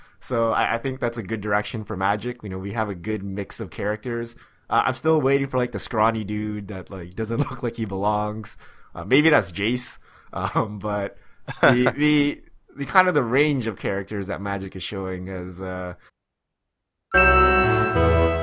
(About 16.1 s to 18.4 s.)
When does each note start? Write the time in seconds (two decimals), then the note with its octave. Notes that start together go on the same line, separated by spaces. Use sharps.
17.14 C2 F#3 E6 G6 E7
17.63 A2
17.95 E2 B3 E5